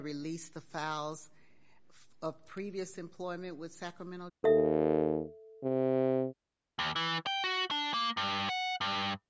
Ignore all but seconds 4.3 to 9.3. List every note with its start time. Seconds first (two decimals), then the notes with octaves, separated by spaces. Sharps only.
4.44 D#2 A4 E5
5.63 C3
6.79 D#2
6.96 E3
7.26 G5
7.44 F#4
7.71 D4
7.94 A#3
8.17 G2
8.49 F#5
8.81 G2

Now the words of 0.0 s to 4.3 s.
release the files of previous employment with Sacramento